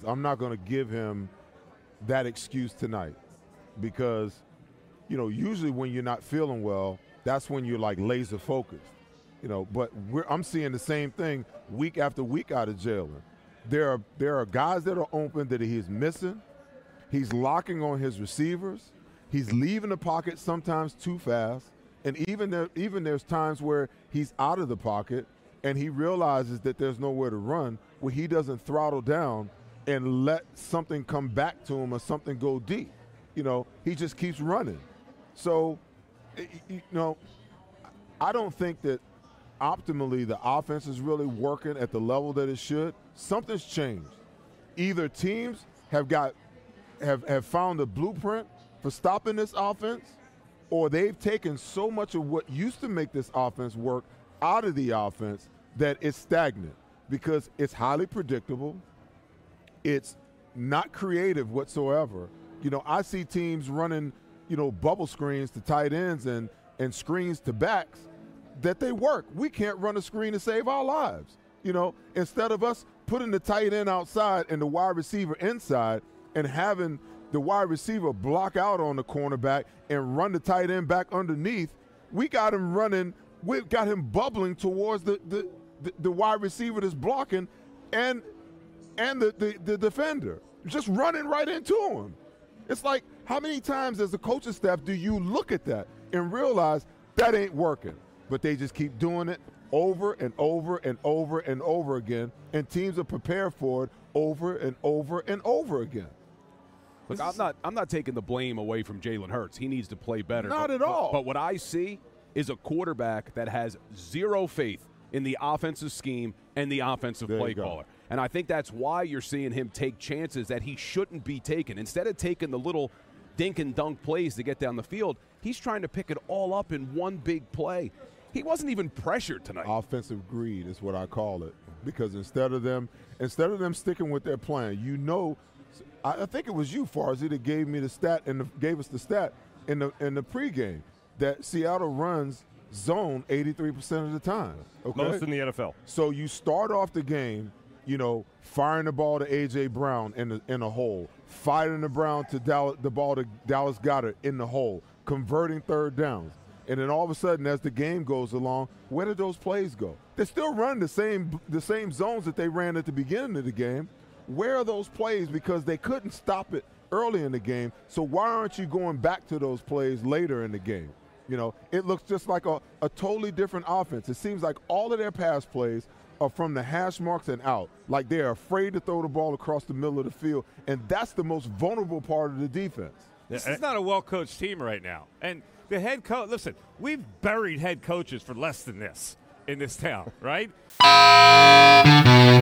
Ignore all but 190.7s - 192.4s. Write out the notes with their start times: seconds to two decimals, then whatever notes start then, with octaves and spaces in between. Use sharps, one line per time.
190.81 F5 B5
191.85 D3
192.05 B2